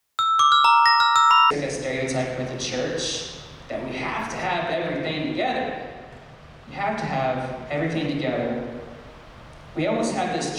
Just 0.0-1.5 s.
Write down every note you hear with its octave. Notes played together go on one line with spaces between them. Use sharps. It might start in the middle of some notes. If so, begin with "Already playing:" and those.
E6
D6
F6
A#5
A#6
F6
E6
B5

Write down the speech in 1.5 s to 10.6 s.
like a stereotype with the church that we have to have everything together. We have to have everything together. We almost have this